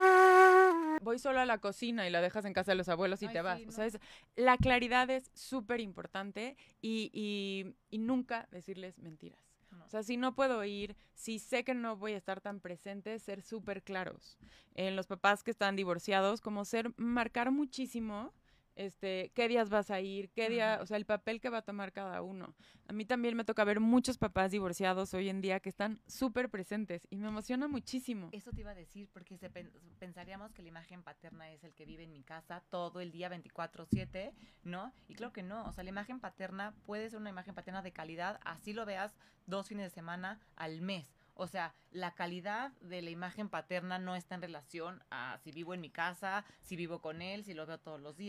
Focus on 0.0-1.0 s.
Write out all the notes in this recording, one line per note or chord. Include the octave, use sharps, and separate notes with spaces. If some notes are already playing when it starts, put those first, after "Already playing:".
Already playing: F#4
E4
D#4